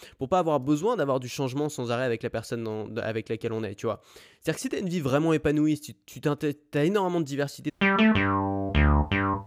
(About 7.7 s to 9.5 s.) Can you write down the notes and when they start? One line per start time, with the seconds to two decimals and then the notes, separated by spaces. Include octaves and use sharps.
7.81 G3
7.99 A3
8.15 G2
8.75 D2
9.11 G2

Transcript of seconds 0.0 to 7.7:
pour pas avoir besoin d'avoir du changement sans arrêt avec la personne avec laquelle on est, tu vois. C'est-à-dire que si tu as une vie vraiment épanouie, si tu as énormément de diversité